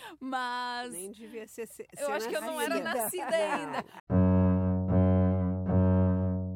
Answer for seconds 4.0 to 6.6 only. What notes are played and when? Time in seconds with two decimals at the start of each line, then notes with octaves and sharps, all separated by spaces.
4.11 F#2
4.89 F#2
5.67 F#2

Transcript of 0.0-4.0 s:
Mas. Nem devia ser. ser eu acho que eu não era nascida ainda.